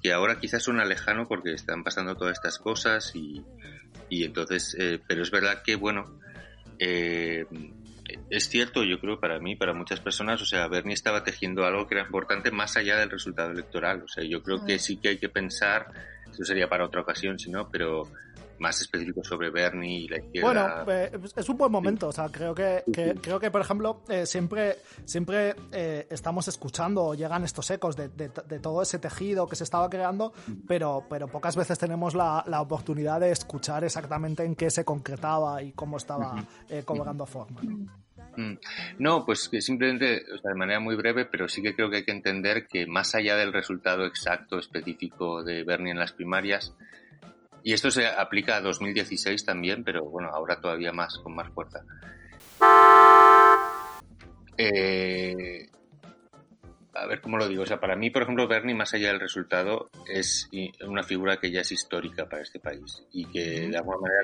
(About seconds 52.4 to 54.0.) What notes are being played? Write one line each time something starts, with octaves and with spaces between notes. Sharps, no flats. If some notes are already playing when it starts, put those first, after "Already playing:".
F4 G4 A4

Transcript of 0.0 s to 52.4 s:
que ahora quizás suena lejano porque están pasando todas estas cosas y, y entonces, eh, pero es verdad que, bueno, eh, es cierto, yo creo, para mí, para muchas personas, o sea, Bernie estaba tejiendo algo que era importante más allá del resultado electoral. O sea, yo creo que sí que hay que pensar, eso sería para otra ocasión, si no, pero más específico sobre Bernie y la izquierda. Bueno, eh, es un buen momento, o sea, creo que, creo que por ejemplo, eh, siempre, siempre eh, estamos escuchando o llegan estos ecos de, todo ese tejido que se estaba creando, pero, pero pocas veces tenemos la, la oportunidad de escuchar exactamente en qué se concretaba y cómo estaba cobrando forma. Mm. No, pues que simplemente, o sea, de manera muy breve, pero sí que creo que hay que entender que más allá del resultado exacto, específico de Bernie en las primarias, y esto se aplica a 2016 también, pero bueno, ahora todavía más, con más fuerza.